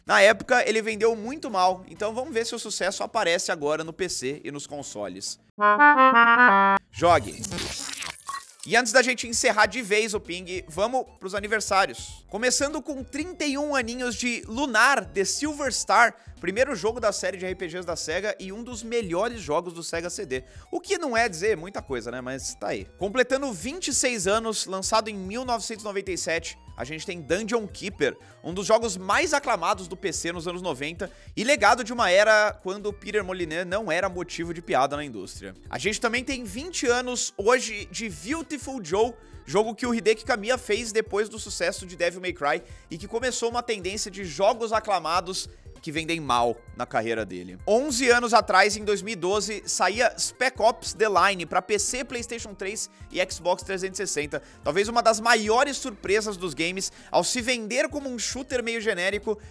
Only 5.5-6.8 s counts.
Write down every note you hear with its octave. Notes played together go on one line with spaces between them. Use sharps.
G#3
D4
C4
A#3
A#3
B3
G3